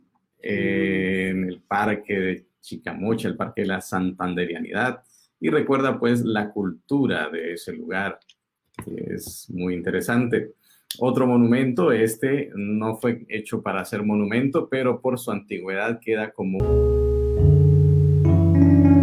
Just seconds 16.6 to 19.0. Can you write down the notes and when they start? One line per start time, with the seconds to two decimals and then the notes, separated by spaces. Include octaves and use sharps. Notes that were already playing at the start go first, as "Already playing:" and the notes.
Already playing: C#2 B2 G#4
17.37 F#2 D3
18.25 F#2 C#3 E3 E4
18.55 C#4
18.62 D4
18.70 C#4
18.85 C#4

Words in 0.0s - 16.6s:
eh, en el parque de Chicamocha, el parque de la santanderianidad, y recuerda pues la cultura de ese lugar, que es muy interesante. Otro monumento, este no fue hecho para ser monumento, pero por su antigüedad queda como